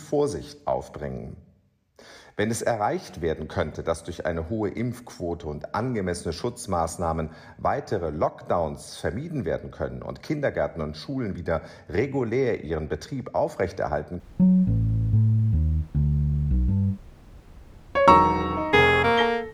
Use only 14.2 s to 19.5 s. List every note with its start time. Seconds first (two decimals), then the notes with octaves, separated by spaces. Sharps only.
14.40 F#3
14.67 A1
15.13 A2
15.53 D#2
15.95 D2
16.51 B1
16.68 G2
17.95 C#5
18.08 E1 D#3 F#3 A#5 C#6 E6
18.57 D#4
18.73 F1 C3 G#4 A#4
19.03 A#3
19.17 A4 A#6 G7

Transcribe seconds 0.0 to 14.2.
Vorsicht aufbringen. Wenn es erreicht werden könnte, dass durch eine hohe Impfquote und angemessene Schutzmaßnahmen weitere Lockdowns vermieden werden können und Kindergärten und Schulen wieder regulär ihren Betrieb aufrechterhalten